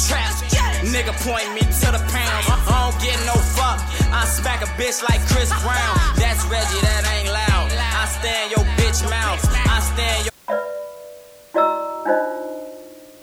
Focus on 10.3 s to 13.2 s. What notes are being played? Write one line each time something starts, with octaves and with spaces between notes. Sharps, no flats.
B4 D5 E5 B5
E4 F#4 D5 D#5 A#5 E6
D4 D#4 F4 C5 D#5